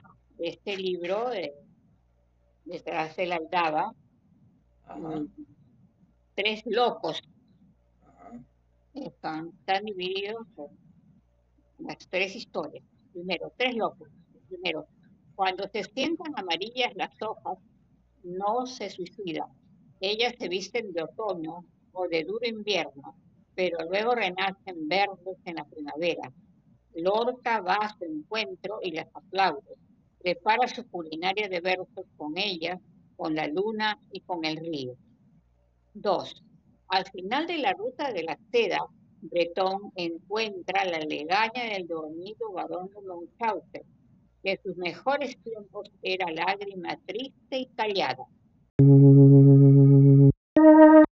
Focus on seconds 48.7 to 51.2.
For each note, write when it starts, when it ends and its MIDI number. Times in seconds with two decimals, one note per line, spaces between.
48.79 50.30 49
50.56 51.04 63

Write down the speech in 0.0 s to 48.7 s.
este libro de, detrás de la aldaba. Tres locos. Están, están divididos en las tres historias. Primero, tres locos. Primero, cuando se sientan amarillas las hojas, no se suicidan. Ellas se visten de otoño o de duro invierno, pero luego renacen verdes en la primavera. Lorca va a su encuentro y las aplaude. Prepara su culinaria de versos con ellas, con la luna y con el río. 2. Al final de la ruta de la seda, Bretón encuentra la legaña del dormido varón de Monchausen, que sus mejores tiempos era lágrima triste y callada.